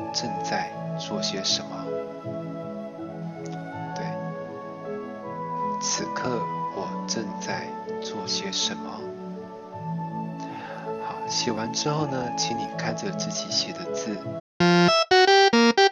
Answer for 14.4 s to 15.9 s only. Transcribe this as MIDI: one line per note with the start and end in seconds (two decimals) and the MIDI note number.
14.60 14.88 53
14.88 15.02 76
15.11 15.25 66
15.27 15.48 67
15.53 15.71 58
15.78 15.87 67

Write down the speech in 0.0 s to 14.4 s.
正在做些什么。对，此刻我正在做些什么。好写完之后呢，请你看着自己写的字，